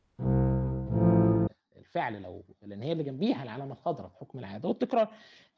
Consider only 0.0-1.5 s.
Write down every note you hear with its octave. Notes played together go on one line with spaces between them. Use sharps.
C2
A1 F3